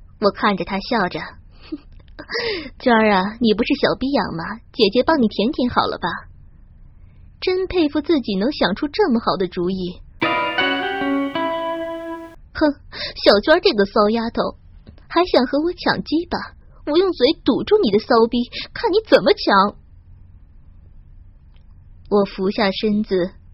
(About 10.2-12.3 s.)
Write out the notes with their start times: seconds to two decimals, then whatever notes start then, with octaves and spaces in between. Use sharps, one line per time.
10.22 E4 B4 D5 D#5 F5
10.58 C#4 F#4 C#5 F#5
10.83 G4
11.01 C#4
11.35 E4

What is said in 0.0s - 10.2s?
我看着她笑着：“娟儿啊，你不是小逼痒吗？姐姐帮你舔舔好了吧？”真佩服自己能想出这么好的主意。